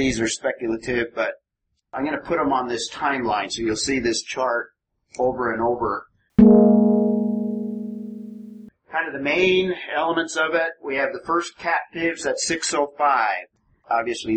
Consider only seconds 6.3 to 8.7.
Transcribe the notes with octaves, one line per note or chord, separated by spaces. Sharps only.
G#3 A#3